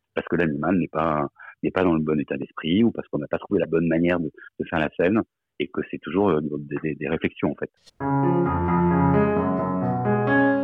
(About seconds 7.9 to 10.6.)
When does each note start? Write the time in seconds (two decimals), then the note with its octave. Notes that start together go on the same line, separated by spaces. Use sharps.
8.00 C#3
8.23 F3
8.46 F2
8.68 F2
8.91 C#3
9.14 G#3
9.36 F#2
9.59 F#2
9.82 B2
10.05 G#3
10.27 C#4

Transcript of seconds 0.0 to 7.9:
parce que l'animal n'est pas n'est pas dans le bon état d'esprit ou parce qu'on n'a pas trouvé la bonne manière de faire la scène et que c'est toujours euh, des, des- des réflexions en fait.